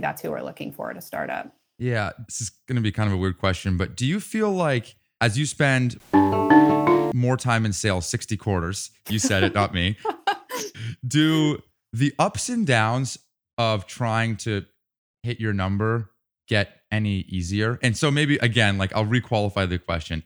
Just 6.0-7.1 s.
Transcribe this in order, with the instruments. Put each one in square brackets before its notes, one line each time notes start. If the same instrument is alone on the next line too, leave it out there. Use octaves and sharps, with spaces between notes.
[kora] G2 [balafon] D4
[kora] A3
[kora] D3 [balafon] D#4
[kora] A3
[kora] A#3 [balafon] F4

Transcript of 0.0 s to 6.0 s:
that's who we're looking for at a startup. Yeah, this is going to be kind of a weird question, but do you feel like as you spend